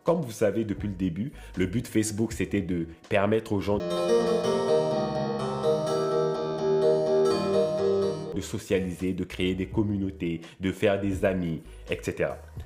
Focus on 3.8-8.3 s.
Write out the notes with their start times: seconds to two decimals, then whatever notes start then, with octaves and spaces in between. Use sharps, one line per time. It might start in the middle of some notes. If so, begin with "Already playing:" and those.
Already playing: F2
3.90 C4
3.97 F3
4.08 A#3
4.20 F2
4.26 A3
4.44 C3 A#3
4.68 D#3
4.91 C#2
5.15 C#2
5.39 C3
5.63 D#3
5.87 D#2 E4
6.11 D#2
6.35 D#2
6.58 D#2
6.82 D#3
7.06 D#2
7.25 E4
7.30 G2 F4
7.53 D#3
7.78 G2
8.02 D#3